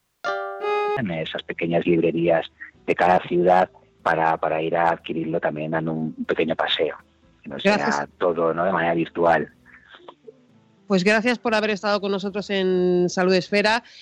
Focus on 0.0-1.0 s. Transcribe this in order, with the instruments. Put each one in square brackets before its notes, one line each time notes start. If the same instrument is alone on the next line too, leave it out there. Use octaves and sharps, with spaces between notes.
[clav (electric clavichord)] G4 D5 F5
[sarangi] G#4